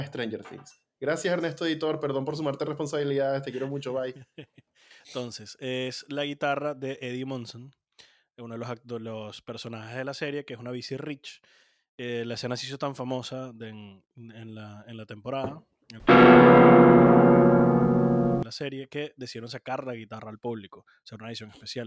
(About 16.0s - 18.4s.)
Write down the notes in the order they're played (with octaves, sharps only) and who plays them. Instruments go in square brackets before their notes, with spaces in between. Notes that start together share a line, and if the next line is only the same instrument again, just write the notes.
[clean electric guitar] C#3 F3 F#3 A#3 B3 C#4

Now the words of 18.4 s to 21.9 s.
la serie, que decidieron sacar la guitarra al público, hacer una edición especial.